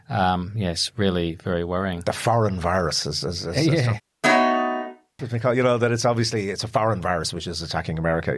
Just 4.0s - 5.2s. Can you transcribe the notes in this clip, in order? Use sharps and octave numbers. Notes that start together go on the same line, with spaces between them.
A3 B3 D#4 F#4 C#5